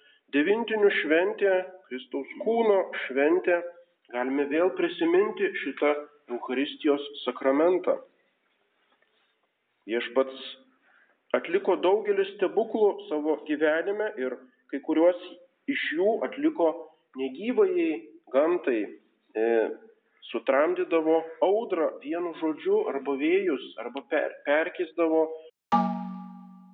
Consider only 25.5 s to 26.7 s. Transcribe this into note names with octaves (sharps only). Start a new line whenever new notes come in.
F#3 A#3 G#5 A#5 D6